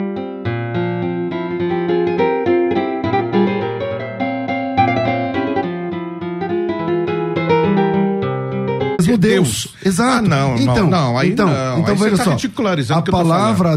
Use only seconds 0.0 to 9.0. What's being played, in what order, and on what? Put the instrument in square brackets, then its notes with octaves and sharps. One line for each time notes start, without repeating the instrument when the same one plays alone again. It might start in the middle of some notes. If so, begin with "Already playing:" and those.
Already playing: [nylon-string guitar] G3 F4
C4
A#2
F3
C4
F3 E4
F4
F3
E4 G4
C4 F4 G#4
G#4
C4 G4 A#4
C4 F4
G#4
C4 E4 G4
A#2 E4
G4
F4
G3 F4 G#4
G#4 C5
A#2 G4 A#4
A#4 C#5
A#2
C5 E5
C4 C#5 F5
C4 C#5 F5
A#2 G5
F5
E5
C4 C#5 F5
C#4 E4 G4
G#4
G4
F3 F4
F3 E4
F3
G4
G#3 F4
E4
E3
F4
E3 F4 G#4
E3 C5
A#4
G3 G#4
G4 A#4
G3
C3
G3
A#4
C4 G#4 C5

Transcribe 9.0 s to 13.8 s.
mesmo de Deus. Deus. Exato. Ah, não, então, não, não, aí então, não. então aí veja você tá só. A o que eu tô falando. palavra